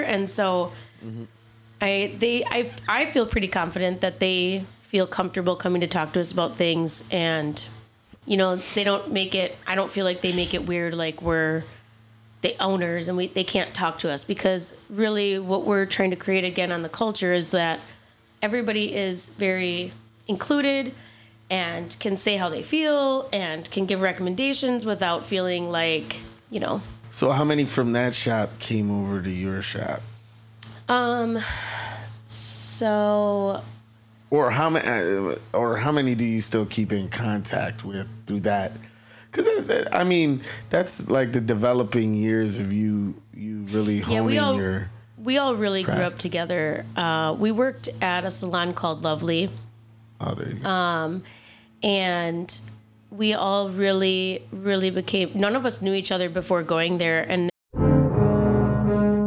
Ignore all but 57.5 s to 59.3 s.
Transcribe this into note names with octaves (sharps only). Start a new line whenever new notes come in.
F1 F2 D3 C4
C#2 G#2 B2 D3 G#3
G#3